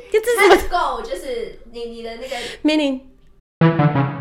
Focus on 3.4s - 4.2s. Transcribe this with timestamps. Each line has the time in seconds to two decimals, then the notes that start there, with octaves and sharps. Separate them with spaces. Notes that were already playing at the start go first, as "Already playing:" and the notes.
3.61 E3
3.79 D3
3.95 C#3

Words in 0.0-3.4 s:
这它的 goal 就是你你的那个 meaning，